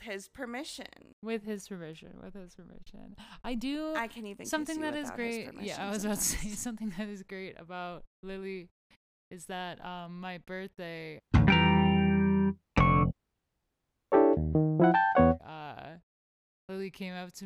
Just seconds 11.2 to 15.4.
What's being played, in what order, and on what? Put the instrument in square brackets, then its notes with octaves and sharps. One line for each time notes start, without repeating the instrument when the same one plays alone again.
[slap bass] A1 D2 G#2
[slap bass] F2 E3 [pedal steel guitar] G3 G5 A#5
[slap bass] F1 [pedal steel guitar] D3 C#6
[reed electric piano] D4 E4 G4 A4 C#5
D#2
D#3
F3 E4 F#5
G5 A5 G6
E2 B3 C#5 F#5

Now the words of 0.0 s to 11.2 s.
his permission with his permission. With his permission, I do. i can even kiss something you that is great. Yeah, I was about to say something that is great about Lily is that um my birthday